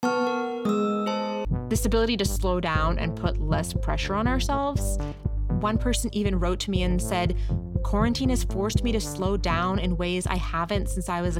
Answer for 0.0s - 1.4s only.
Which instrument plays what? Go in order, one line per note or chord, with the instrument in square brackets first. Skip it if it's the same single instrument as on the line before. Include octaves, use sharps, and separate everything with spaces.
[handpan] B3 [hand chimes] A5 C#6 F6
[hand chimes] A#4
[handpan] G#3 [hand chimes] D#6 E6
[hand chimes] G#4 C5 A5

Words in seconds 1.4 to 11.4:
this ability to slow down and put less pressure on ourselves. One person even wrote to me and said, Quarantine has forced me to slow down in ways I haven't since I was a